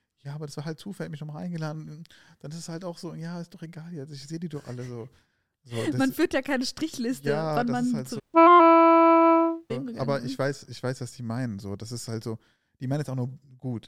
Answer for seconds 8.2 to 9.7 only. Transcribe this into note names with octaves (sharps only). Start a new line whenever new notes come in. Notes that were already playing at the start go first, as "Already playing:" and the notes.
E4
F4
E4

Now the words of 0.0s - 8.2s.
Ja, aber das war halt Zufall, mich nochmal eingeladen. Dann ist es halt auch so, ja, ist doch egal jetzt, ich sehe die doch alle so. so man führt ja keine Strichliste, ja, wann man halt zu so.